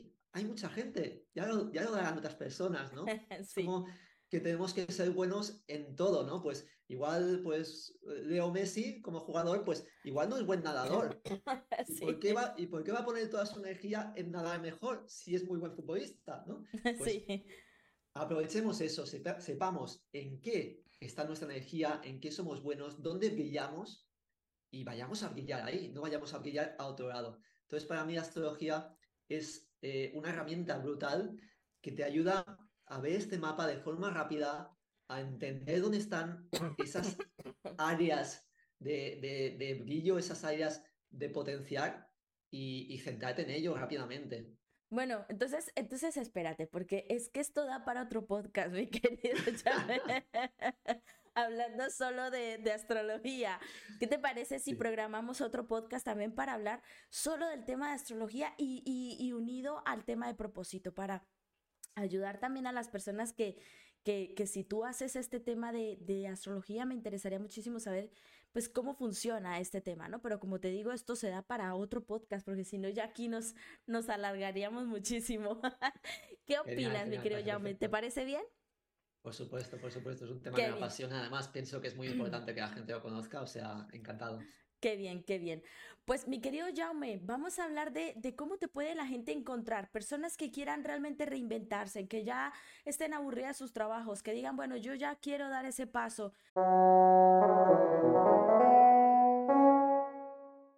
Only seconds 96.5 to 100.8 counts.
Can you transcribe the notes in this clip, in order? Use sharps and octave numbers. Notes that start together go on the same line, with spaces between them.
F#3
G#3
F#3
F#3
E3
E3
B2
F#3
G#3
A3
B3
C#4